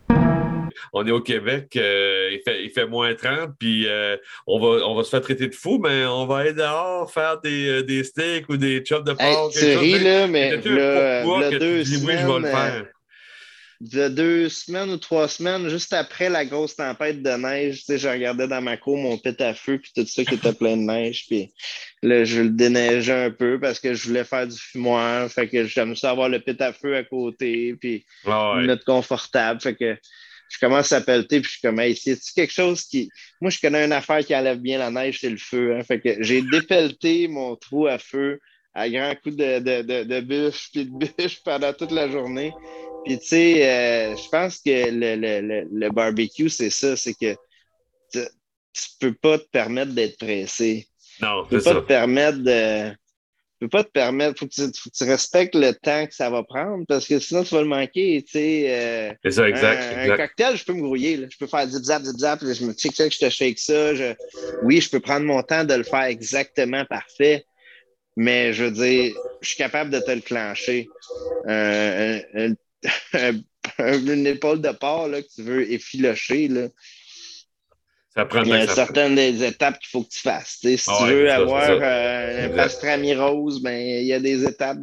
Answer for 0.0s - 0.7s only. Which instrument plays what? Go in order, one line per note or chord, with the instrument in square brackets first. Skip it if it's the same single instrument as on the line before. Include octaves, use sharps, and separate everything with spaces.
[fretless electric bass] A#3
D#3
E3